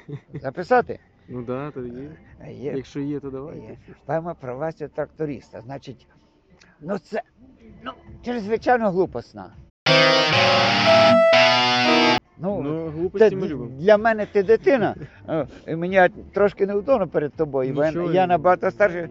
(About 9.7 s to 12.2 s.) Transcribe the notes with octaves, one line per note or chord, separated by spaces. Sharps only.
D#3 E3 C4
G2 A#2 F#3 C5 C#5
E5
B2
D#3 D#4 E4